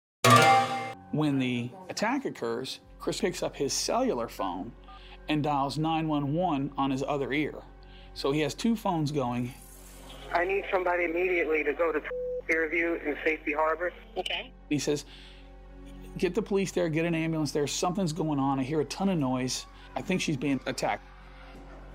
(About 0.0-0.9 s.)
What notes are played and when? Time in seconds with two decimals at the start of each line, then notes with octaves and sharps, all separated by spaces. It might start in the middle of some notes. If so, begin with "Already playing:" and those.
0.24 B2
0.30 A#2
0.36 D#3
0.42 C4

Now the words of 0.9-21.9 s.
When the attack occurs, Chris picks up his cellular phone and dials 911 on his other ear. So he has two phones going. I need somebody immediately to go to Fairview in Safety Harbor. Okay. He says, Get the police there, get an ambulance there. Something's going on. I hear a ton of noise. I think she's being attacked.